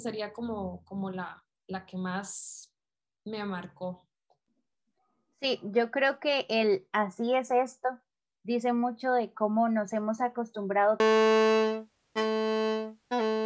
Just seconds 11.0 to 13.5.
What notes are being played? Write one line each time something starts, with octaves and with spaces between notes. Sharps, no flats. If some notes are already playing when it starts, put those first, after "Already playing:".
Already playing: A3
A3
B3
A3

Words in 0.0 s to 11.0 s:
sería como, como la, la que más me marcó. Sí, yo creo que el así es esto dice mucho de cómo nos hemos acostumbrado